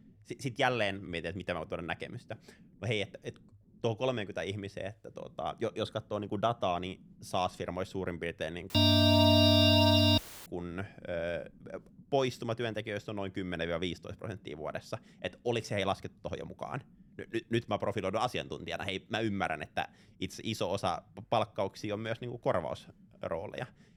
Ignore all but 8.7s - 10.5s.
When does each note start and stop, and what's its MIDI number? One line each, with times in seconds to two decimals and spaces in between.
8.75 10.17 43
8.75 10.17 58
8.75 10.17 62
8.75 10.17 75
8.75 10.17 76
8.75 10.17 82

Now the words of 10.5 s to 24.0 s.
kuin, ö, poistuma työntekijöistä on noin 10-15 prosenttia vuodessa. Että oliko se hei laskettu tuohon jo mukaan? Nyt, nyt mä profiloidun asiantuntijana. Hei, mä ymmärrän, että itse iso osa palkkauksia on myös niin kuin korvausrooleja.